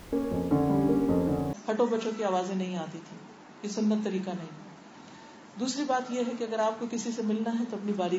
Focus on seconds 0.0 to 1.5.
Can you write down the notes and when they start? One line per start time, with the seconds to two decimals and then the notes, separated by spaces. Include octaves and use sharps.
0.12 A#3 C#4
0.31 F2
0.51 D3 C#4
0.69 G3
0.89 A#3
1.08 F2
1.27 D3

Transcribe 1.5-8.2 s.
ہٹو بچوں کی آوازیں نہیں آتی تھی یہ سنت طریقہ نہیں۔ دوسری بات یہ ہے کہ اگر آپ کو کسی سے ملنا ہے تو اپنی باری